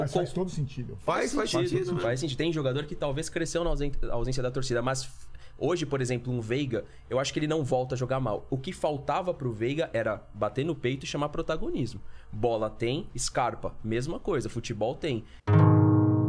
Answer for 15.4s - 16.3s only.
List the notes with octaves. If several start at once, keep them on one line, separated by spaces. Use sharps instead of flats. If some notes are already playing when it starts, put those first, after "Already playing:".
G#2
D#3
B2